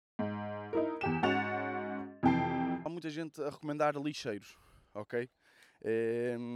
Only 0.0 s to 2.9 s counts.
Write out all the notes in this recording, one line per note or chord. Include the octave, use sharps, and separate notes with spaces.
G#2
D#4 E4 A#4
E2 G4 E7
G#2 C#4 F#4 F#5 A6 F7
F2 C3 E3 G5 A5 C7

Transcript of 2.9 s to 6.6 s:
há muita gente a recomendar lixeiros, ok? Uh,